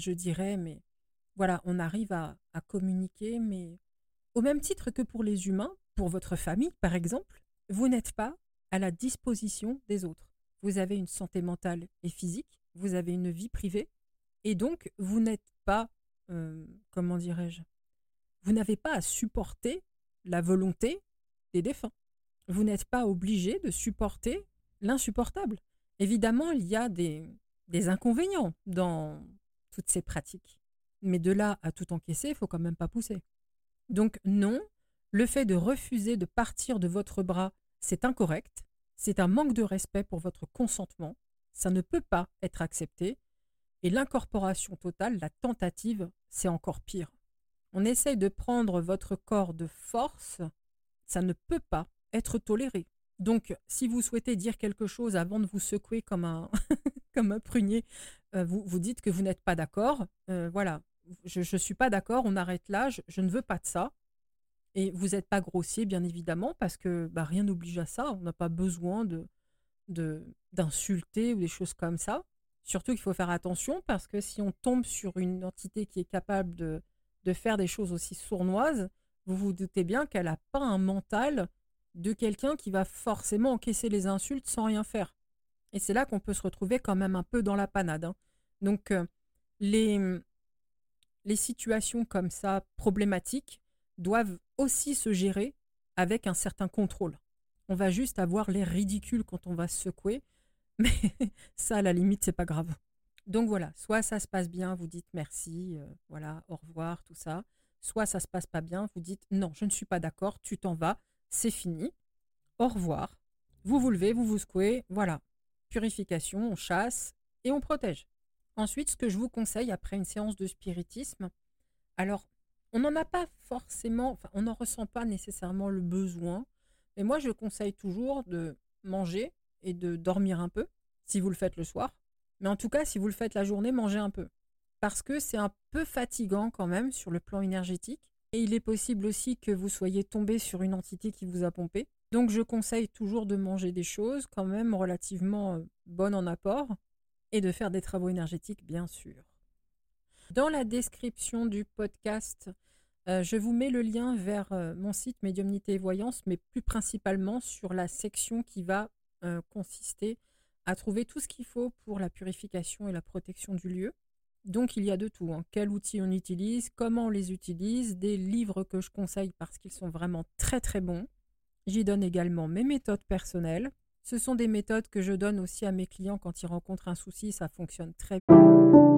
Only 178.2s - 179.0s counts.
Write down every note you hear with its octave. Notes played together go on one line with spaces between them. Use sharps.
C#3 E3 G3 D4 E4 G4
D4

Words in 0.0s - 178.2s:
je dirais, mais voilà, on arrive à, communiquer, mais au même titre que pour les humains, pour votre famille, par exemple, vous n'êtes pas à la disposition des autres. Vous avez une santé mentale et physique, vous avez une vie privée, et donc vous n'êtes pas, euh, comment dirais-je, vous n'avez pas à supporter la volonté défunts. Vous n'êtes pas obligé de supporter l'insupportable. Évidemment, il y a des, des inconvénients dans toutes ces pratiques. Mais de là à tout encaisser, il faut quand même pas pousser. Donc non, le fait de refuser de partir de votre bras, c'est incorrect, c'est un manque de respect pour votre consentement, ça ne peut pas être accepté, et l'incorporation totale, la tentative, c'est encore pire. On essaye de prendre votre corps de force ça ne peut pas être toléré. Donc, si vous souhaitez dire quelque chose avant de vous secouer comme un, comme un prunier, euh, vous, vous dites que vous n'êtes pas d'accord. Euh, voilà, je ne suis pas d'accord, on arrête là, je, ne veux pas de ça. Et vous n'êtes pas grossier, bien évidemment, parce que bah, rien n'oblige à ça. On n'a pas besoin de d'insulter ou des choses comme ça. Surtout qu'il faut faire attention parce que si on tombe sur une entité qui est capable de, de faire des choses aussi sournoises, vous vous doutez bien qu'elle n'a pas un mental de quelqu'un qui va forcément encaisser les insultes sans rien faire. Et c'est là qu'on peut se retrouver quand même un peu dans la panade. Hein. Donc, euh, les, les situations comme ça, problématiques, doivent aussi se gérer avec un certain contrôle. On va juste avoir les ridicules quand on va se secouer, mais ça, à la limite, c'est pas grave. Donc voilà, soit ça se passe bien, vous dites merci, euh, voilà, au revoir, tout ça. Soit ça se passe pas bien, vous dites non, je ne suis pas d'accord, tu t'en vas, c'est fini. Au revoir. Vous vous levez, vous vous secouez, voilà. Purification, on chasse et on protège. Ensuite, ce que je vous conseille après une séance de spiritisme, alors on n'en a pas forcément, enfin on n'en ressent pas nécessairement le besoin, mais moi je conseille toujours de manger et de dormir un peu, si vous le faites le soir. Mais en tout cas, si vous le faites la journée, mangez un peu parce que c'est un peu fatigant quand même sur le plan énergétique. Et il est possible aussi que vous soyez tombé sur une entité qui vous a pompé. Donc je conseille toujours de manger des choses quand même relativement euh, bonnes en apport et de faire des travaux énergétiques bien sûr. Dans la description du podcast, euh, je vous mets le lien vers euh, mon site Médiumnité et Voyance, mais plus principalement sur la section qui va euh, consistait à trouver tout ce qu'il faut pour la purification et la protection du lieu. Donc il y a de tout, hein. quel outil on utilise, comment on les utilise, des livres que je conseille parce qu'ils sont vraiment très très bons. J'y donne également mes méthodes personnelles. Ce sont des méthodes que je donne aussi à mes clients quand ils rencontrent un souci, ça fonctionne très